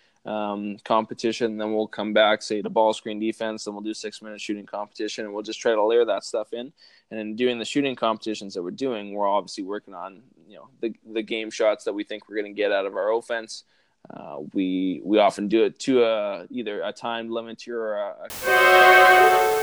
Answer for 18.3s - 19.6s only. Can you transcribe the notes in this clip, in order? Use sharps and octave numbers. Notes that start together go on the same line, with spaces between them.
F#4 C5 C#5 D#5 E5 F#5
A4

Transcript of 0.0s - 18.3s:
um, competition. Then we'll come back say to ball screen defense, then we'll do six minute shooting competition, and we'll just try to layer that stuff in. And in doing the shooting competitions that we're doing, we're obviously working on you know the the game shots that we think we're going to get out of our offense. Uh, we we often do it to a either a time limit or a, a